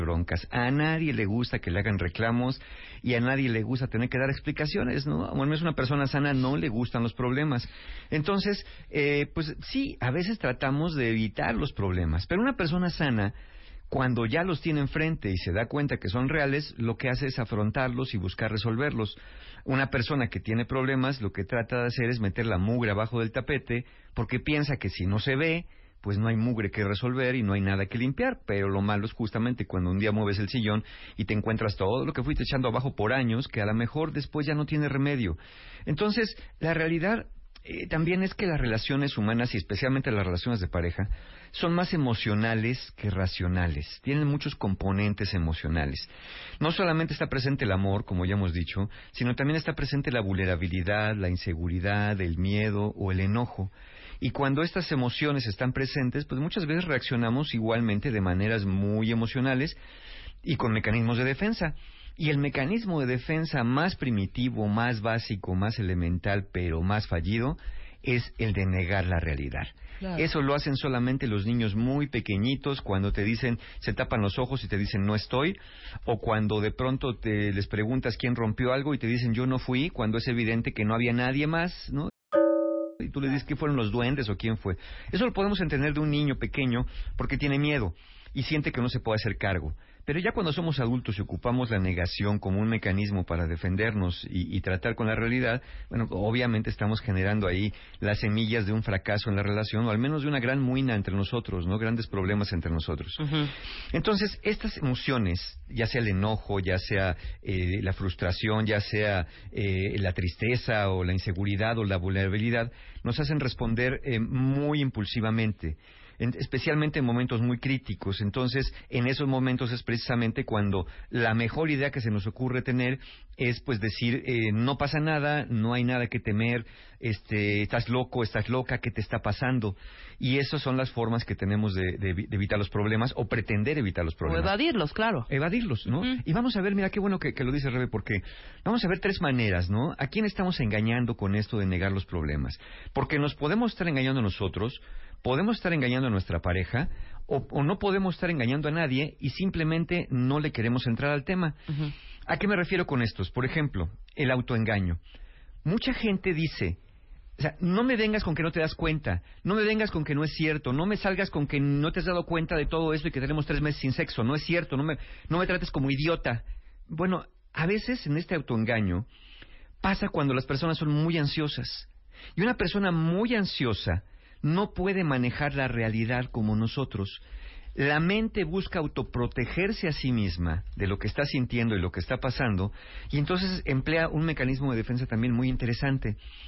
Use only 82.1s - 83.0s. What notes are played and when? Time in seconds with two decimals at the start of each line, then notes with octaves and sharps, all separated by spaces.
82.32 E4 C#5 D5 D#6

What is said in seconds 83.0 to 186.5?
Y tú le dices que fueron los duendes o quién fue. Eso lo podemos entender de un niño pequeño porque tiene miedo y siente que no se puede hacer cargo. Pero ya cuando somos adultos y ocupamos la negación como un mecanismo para defendernos y, y tratar con la realidad, bueno, obviamente estamos generando ahí las semillas de un fracaso en la relación o al menos de una gran muina entre nosotros, ¿no? Grandes problemas entre nosotros. Entonces, estas emociones, ya sea el enojo, ya sea eh, la frustración, ya sea eh, la tristeza o la inseguridad o la vulnerabilidad, nos hacen responder eh, muy impulsivamente. En- especialmente en momentos muy críticos. Entonces, en esos momentos es precisamente cuando la mejor idea que se nos ocurre tener es pues decir, eh, no pasa nada, no hay nada que temer, este, estás loco, estás loca, ¿qué te está pasando? Y esas son las formas que tenemos de, de evi- de evitar los problemas o pretender evitar los O problemas. evadirlos, claro. Evadirlos, ¿no? Y vamos a ver, mira qué bueno que, que lo dice Rebe, porque vamos a ver tres maneras, ¿no? ¿A quién estamos engañando con esto de negar los problemas? Porque nos podemos estar engañando nosotros, podemos estar engañando a nuestra pareja, o, o no podemos estar engañando a nadie y simplemente no le queremos entrar al tema. ¿A qué me refiero con estos? Por ejemplo, el autoengaño. Mucha gente dice, o sea, no me vengas con que no te das cuenta, no me vengas con que no es cierto, no me salgas con que no te has dado cuenta de todo esto y que tenemos tres meses sin sexo, no es cierto, no me, no me trates como idiota. Bueno, a veces en este autoengaño pasa cuando las personas son muy ansiosas. Y una persona muy ansiosa no puede manejar la realidad como nosotros. La mente busca autoprotegerse a sí misma de lo que está sintiendo y lo que está pasando, y entonces emplea un mecanismo de defensa también muy interesante.